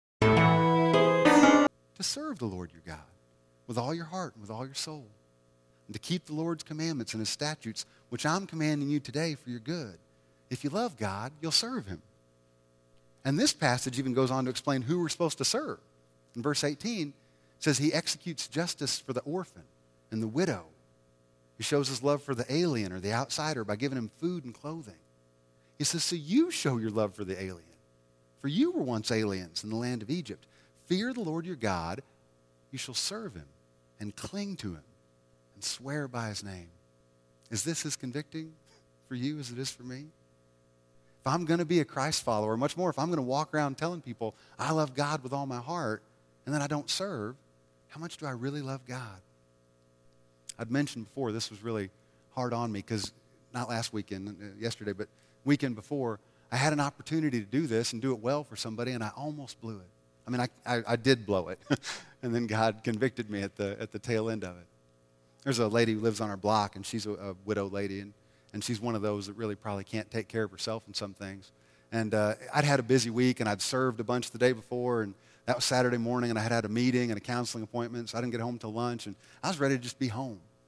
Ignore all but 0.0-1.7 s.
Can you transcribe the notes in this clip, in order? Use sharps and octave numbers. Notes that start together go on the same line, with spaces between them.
A2 E4 A4
E3 F#5
G#4 C5
B3 D4 D#4
C#4 C5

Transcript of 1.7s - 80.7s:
to serve the Lord your God with all your heart and with all your soul? And to keep the Lord's commandments and his statutes, which I'm commanding you today for your good. If you love God, you'll serve him. And this passage even goes on to explain who we're supposed to serve. In verse 18, it says, He executes justice for the orphan and the widow. He shows his love for the alien or the outsider by giving him food and clothing. He says, So you show your love for the alien. For you were once aliens in the land of Egypt. Fear the Lord your God. You shall serve him and cling to him and swear by his name. Is this as convicting for you as it is for me? If I'm going to be a Christ follower, much more, if I'm going to walk around telling people I love God with all my heart and then I don't serve, how much do I really love God? I'd mentioned before this was really hard on me because not last weekend, uh, yesterday, but weekend before, I had an opportunity to do this and do it well for somebody, and I almost blew it. I mean, I, I, I did blow it, and then God convicted me at the, at the tail end of it. There's a lady who lives on our block, and she's a, a widow lady, and, and she's one of those that really probably can't take care of herself in some things. And uh, I'd had a busy week, and I'd served a bunch the day before, and that was Saturday morning, and I had had a meeting and a counseling appointment, so I didn't get home till lunch, and I was ready to just be home.